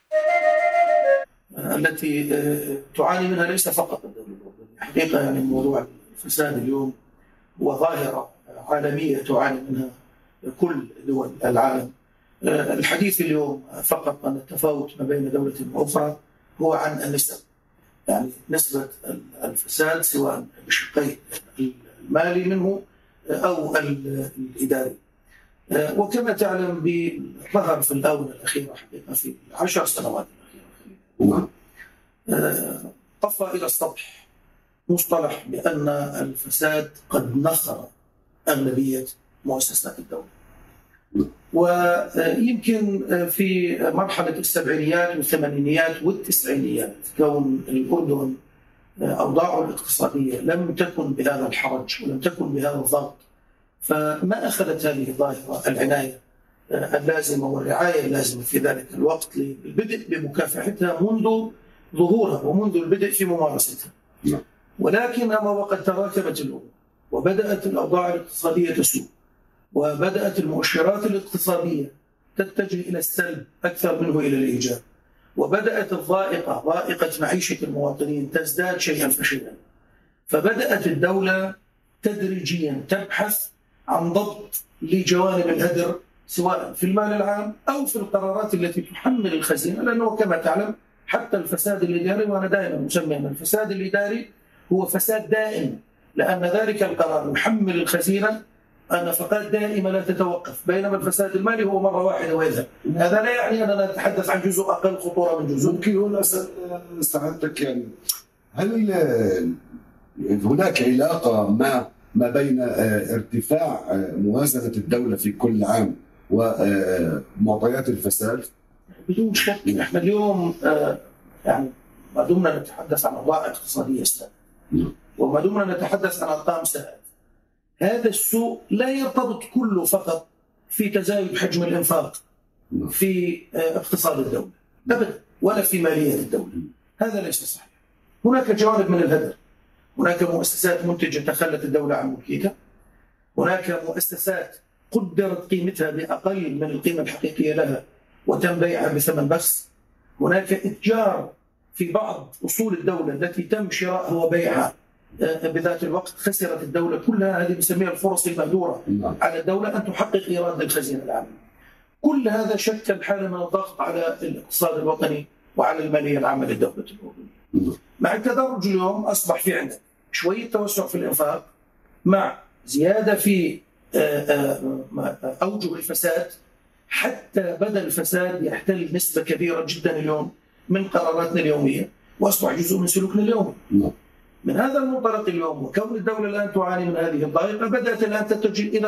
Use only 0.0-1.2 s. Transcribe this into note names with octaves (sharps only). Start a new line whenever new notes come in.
D#5
F5
D#5
F5
F5
D#5
C#5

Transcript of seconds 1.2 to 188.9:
التي تعاني منها ليس فقط الاردنيه، حقيقة يعني موضوع الفساد اليوم هو ظاهرة عالمية تعاني منها كل دول العالم. الحديث اليوم فقط عن التفاوت ما بين دولة وأخرى هو عن النسب. يعني نسبة الفساد سواء بشقيه المالي منه أو الإداري. وكما تعلم ظهر في الآونة الأخيرة حقيقة في العشر سنوات. آه، طفى إلى السطح مصطلح بأن الفساد قد نخر اغلبيه مؤسسات الدولة. ويمكن في مرحلة السبعينيات والثمانينيات والتسعينيات كون الأردن أوضاعه الاقتصادية لم تكن بهذا الحرج ولم تكن بهذا الضغط فما أخذت هذه الظاهرة العناية اللازمة والرعاية اللازمة في ذلك الوقت للبدء بمكافحتها منذ ظهورها ومنذ البدء في ممارستها نعم. ولكنما وقد تراكمت الأمور وبدأت الأوضاع الاقتصادية تسوء وبدأت المؤشرات الاقتصادية تتجه إلى السلب أكثر منه إلى الإيجاب. وبدأت الضائقة ضائقة معيشة المواطنين تزداد شيئا فشيئا. فبدأت الدولة تدريجيا تبحث عن ضبط لجوانب الهدر سواء في المال العام أو في القرارات التي تحمل الخزينة لأنه كما تعلم حتى الفساد الإداري وأنا دائما مسمى أن الفساد الإداري هو فساد دائم لأن ذلك القرار يحمل الخزينة النفقات دائمة لا تتوقف بينما الفساد المالي هو مرة واحدة ويذهب هذا لا يعني أننا نتحدث عن جزء أقل خطورة من جزء. ممكن هنا سعادتك يعني هل هناك علاقة ما ما بين آه، ارتفاع آه، موازنة الدولة في كل عام ومعطيات الفساد؟ بدون شك إحنا اليوم آه، يعني ما دمنا نتحدث عن أوضاع اقتصادية سائده وما دمنا نتحدث عن أرقام سائده هذا السوء لا يرتبط كله فقط في تزايد حجم الإنفاق في آه، اقتصاد الدولة. ابدا ولا في مالية الدولة. هذا ليس صحيح. هناك جوانب من الهدر. هناك مؤسسات منتجة تخلت الدولة عن ملكيتها. هناك مؤسسات قدرت قيمتها بأقل من القيمة الحقيقية لها وتم بيعها بثمن بخس هناك إتجار في بعض أصول الدولة التي تم شرائها وبيعها. بذات الوقت خسرت الدولة كلها هذه بنسميها الفرص المهدوره نعم. على الدولة أن تحقق إيراد للخزينة العامه. كل هذا شكل حاله من الضغط على الاقتصاد الوطني وعلى المالية العامة للدولة الأردنية. مع التدرج اليوم أصبح في عندك شوية توسع في الإنفاق مع زيادة في آه، آه، أوجه الفساد حتى بدا الفساد يحتل نسبة كبيرة جدا اليوم من قراراتنا اليومية وأصبح جزء من سلوكنا اليومي. من هذا المنطلق اليوم وكون الدولة الآن تعاني من هذه الضائقة بدأت الآن تتجه إلى